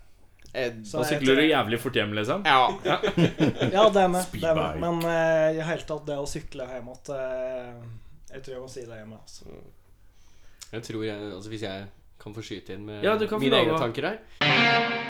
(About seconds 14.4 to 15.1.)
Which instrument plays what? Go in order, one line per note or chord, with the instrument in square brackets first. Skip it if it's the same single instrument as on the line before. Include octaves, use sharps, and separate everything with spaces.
[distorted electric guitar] D3
C3
A#3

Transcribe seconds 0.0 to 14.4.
Eh, Så Da sykler du jævlig fort hjem, liksom. ja. Ja, det er med. Det er med. Men eh, i uh, hele tatt, det å sykle hjem igjen uh, Jeg tror jeg må si det hjemme. Altså. Jeg tror jeg, altså Hvis jeg kan få skyte inn med Ja, mine egne tanker her